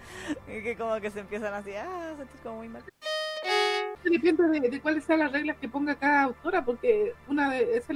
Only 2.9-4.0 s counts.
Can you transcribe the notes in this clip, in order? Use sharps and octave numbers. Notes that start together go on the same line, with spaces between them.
D#5
F#4 G#4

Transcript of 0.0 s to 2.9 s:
que como que se empiezan así, ah, sentir como muy mal.